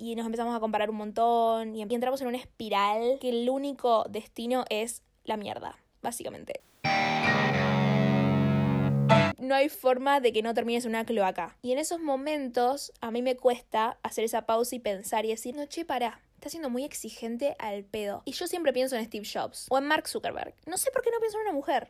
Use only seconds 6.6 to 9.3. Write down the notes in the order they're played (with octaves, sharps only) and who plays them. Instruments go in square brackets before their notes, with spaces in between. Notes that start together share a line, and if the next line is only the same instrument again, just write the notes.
[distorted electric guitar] D#2 G3 [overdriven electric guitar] G5
[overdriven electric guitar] C#2 [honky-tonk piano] A#6 D7
[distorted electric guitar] F#2
[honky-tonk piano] G2 E5 A5 [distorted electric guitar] E3